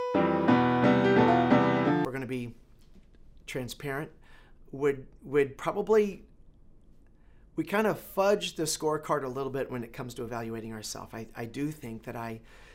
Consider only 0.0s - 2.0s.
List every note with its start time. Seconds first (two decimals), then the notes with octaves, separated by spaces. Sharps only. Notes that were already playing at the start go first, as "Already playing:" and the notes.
Already playing: B4
0.14 F2 E3 G3 C4
0.48 E2 B2 B3 B4
0.82 E2 C3 G3 B3
1.04 G4
1.16 E2 B2 B3 A4
1.28 F4
1.50 E2 C3 G3 B3
1.85 D3 F3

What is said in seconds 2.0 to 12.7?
we're going to be transparent, would would probably we kind of fudge the scorecard a little bit when it comes to evaluating ourselves. I, I do think that I